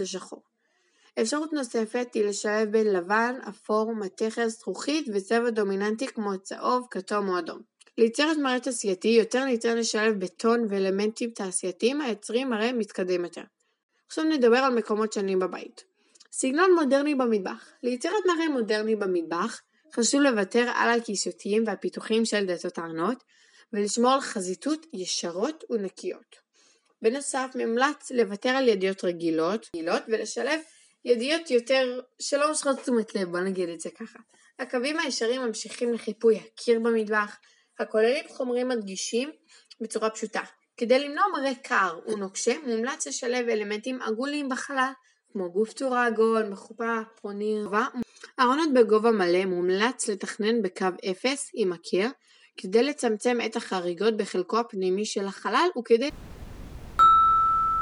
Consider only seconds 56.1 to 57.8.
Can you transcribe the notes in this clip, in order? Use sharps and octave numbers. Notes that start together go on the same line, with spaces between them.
E6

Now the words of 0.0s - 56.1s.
שחור. אפשרות נוספת היא לשלב בין לבן, אפור, מתכת, זכוכית וצבע דומיננטי כמו צהוב, כתום או אדום. ליצור את מראה תעשייתי יותר ניתן לשלב בטון ואלמנטים תעשייתיים היוצרים מראה מתקדם יותר. עכשיו נדבר על מקומות שונים בבית. סגנון מודרני במטבח ליצירת מראה מודרני במטבח חשוב לוותר על הקישוטים והפיתוחים של דלתות הארנות ולשמור על חזיתות ישרות ונקיות. בנוסף מומלץ לוותר על ידיות רגילות, רגילות ולשלב ידיות יותר שלא מושכות תשומת לב, בוא נגיד את זה ככה. הקווים הישרים ממשיכים לחיפוי הקיר במטבח, הכוללים חומרים מדגישים בצורה פשוטה. כדי למנוע מראה קר ונוקשה, מומלץ לשלב אלמנטים עגולים בחלל, כמו גוף תאורה עגול, מחופה, פרוניר, ארונות בגובה מלא מומלץ לתכנן בקו אפס עם הקיר, כדי לצמצם את החריגות בחלקו הפנימי של החלל וכדי